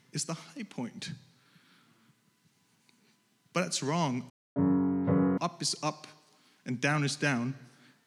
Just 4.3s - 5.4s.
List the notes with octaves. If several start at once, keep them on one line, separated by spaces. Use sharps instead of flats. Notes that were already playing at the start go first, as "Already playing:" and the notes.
F#2 C#3
F#2 C#3 B4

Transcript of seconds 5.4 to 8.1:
Up is up and down is down.